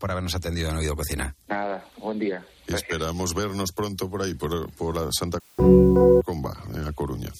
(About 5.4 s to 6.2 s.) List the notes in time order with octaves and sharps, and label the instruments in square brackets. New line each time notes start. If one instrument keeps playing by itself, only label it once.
[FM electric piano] C#2 C#3 F#3 C#4 F#4 B4
F#4 B4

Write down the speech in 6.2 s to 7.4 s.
Comba, en La Coruña.